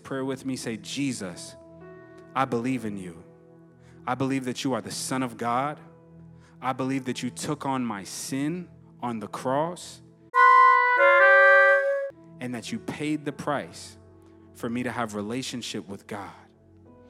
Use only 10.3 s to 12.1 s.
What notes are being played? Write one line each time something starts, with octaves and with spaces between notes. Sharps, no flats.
B4 C6
F4 C#5
G4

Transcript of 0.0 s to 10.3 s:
prayer with me. Say, Jesus, I believe in you. I believe that you are the Son of God. I believe that you took on my sin on the cross